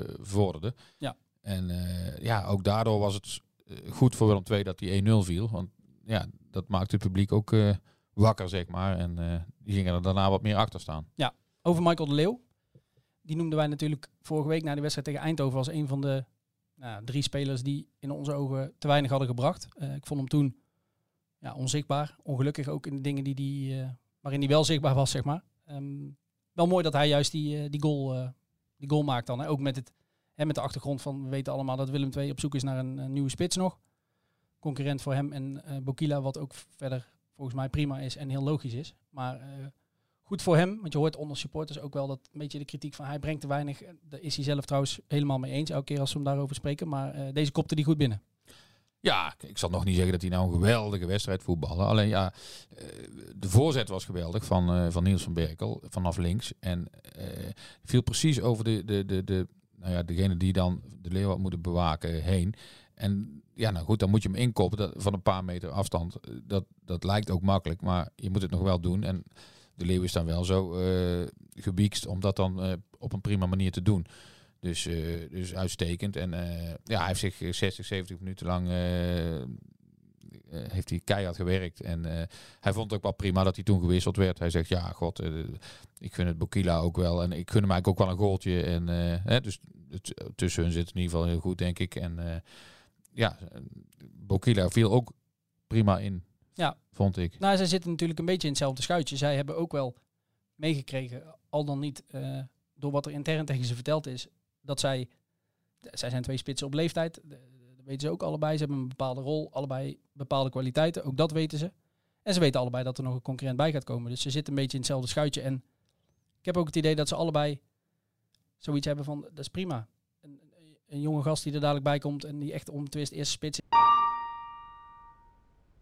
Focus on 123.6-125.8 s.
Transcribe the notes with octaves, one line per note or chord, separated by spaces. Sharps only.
A#5 D6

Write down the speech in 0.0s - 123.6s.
vorderde. Ja. En ja, ook daardoor was het goed voor Willem II dat die 1-0 viel. Want ja, dat maakte het publiek ook eh, wakker, zeg maar. En eh, die gingen er daarna wat meer achter staan. Over Michael de Leeuw. Die noemden wij natuurlijk vorige week na de wedstrijd tegen Eindhoven als een van de nou, drie spelers die in onze ogen te weinig hadden gebracht. Eh, ik vond hem toen ja, onzichtbaar. Ongelukkig ook in de dingen die die, eh, waarin hij wel zichtbaar was, zeg maar. Ehm, wel mooi dat hij juist die, eh, die, goal, eh, die goal maakt dan. Ook met, het, met de achtergrond van, we weten allemaal dat Willem II op zoek is naar een, nieuwe spits nog. Concurrent voor hem en eh Bokila, wat ook verder volgens mij prima is en heel logisch is. Maar eh, goed voor hem, want je hoort onder supporters ook wel dat een beetje de kritiek van hij brengt te weinig. Daar is hij zelf trouwens helemaal mee eens, elke keer als we hem daarover spreken. Maar eh, deze kopte die goed binnen. Ja, ik zal nog niet zeggen dat hij nou een geweldige wedstrijd voetballen. Alleen ja, de voorzet was geweldig van, van Niels van Berkel vanaf links. En viel precies over de, de, de, de, nou ja, degene die dan de leeuw moeten bewaken heen. En ja, nou goed, dan moet je hem inkoppen dat, van een paar meter afstand. Eh, Dat, dat lijkt ook makkelijk, maar je moet het nog wel doen. En de leeuw is dan wel zo eh gebiekst om dat dan eh, op een prima manier te doen. Dus, dus uitstekend. En ja, hij heeft zich eh, 60, 70 minuten lang heeft hij keihard gewerkt. En eh, hij vond het ook wel prima dat hij toen gewisseld werd. Hij zegt, ja, god, eh, ik vind het Bokila ook wel. En ik gun hem eigenlijk ook wel een goaltje. En, eh, hè, dus het, tussen hun zit het in ieder geval heel goed, denk ik. En eh, ja, Bokila viel ook prima in, Ja. vond ik. Nou, zij zitten natuurlijk een beetje in hetzelfde schuitje. Zij hebben ook wel meegekregen, al dan niet eh, door wat er intern tegen ze verteld is, dat zij, zij zijn twee spitsen op leeftijd. Weten ze ook allebei. Ze hebben een bepaalde rol, allebei bepaalde kwaliteiten. Ook dat weten ze. En ze weten allebei dat er nog een concurrent bij gaat komen. Dus ze zitten een beetje in hetzelfde schuitje. En ik heb ook het idee dat ze allebei zoiets hebben van, dat is prima. Een, een jonge gast die er dadelijk bij komt en die echt om het eerste spits